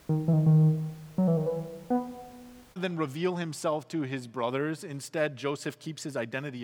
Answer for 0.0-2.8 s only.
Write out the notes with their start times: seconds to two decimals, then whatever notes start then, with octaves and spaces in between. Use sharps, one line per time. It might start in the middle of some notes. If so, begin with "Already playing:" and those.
0.09 D#3
0.28 E3
0.33 D#3
0.46 D#3
1.18 F#3
1.27 E3
1.37 D#3
1.46 E3
1.90 B3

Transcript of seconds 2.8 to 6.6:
than reveal himself to his brothers, instead, Joseph keeps his identity